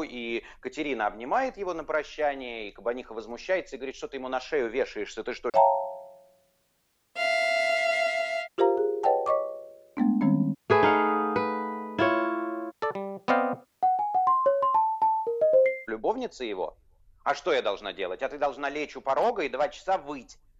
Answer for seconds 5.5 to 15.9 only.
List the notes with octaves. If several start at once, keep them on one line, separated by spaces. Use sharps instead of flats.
C#5 E5 F5 G5 A5 A#5
E5 F5
F4 G4 A#4 C5 F5 A#5
G#4
B4 C#5 D#5 F#5 G5 A5
C#5 D#5 C#6 D6
G#3 A3 B3 D4
D#3 G3 G#3 C4 C#4
A3 G#4 B4
D#4 F5 F#5
B4
E4 F4 C#5
A4 D5
G3
B3 C4 D5 D#5 F5 G5
F#5
G#5
F#5
C6
C#5
C6
A5
A5
A#4
D#5
C5
C7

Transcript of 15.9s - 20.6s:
любовница его? А что я должна делать? А ты должна лечь у порога и два часа выть